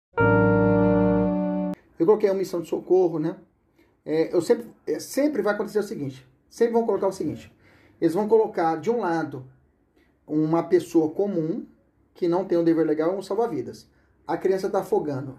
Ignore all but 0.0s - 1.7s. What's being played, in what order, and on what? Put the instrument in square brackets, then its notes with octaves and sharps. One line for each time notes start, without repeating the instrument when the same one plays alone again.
[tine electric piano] A1 A#4 [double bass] F#3 D4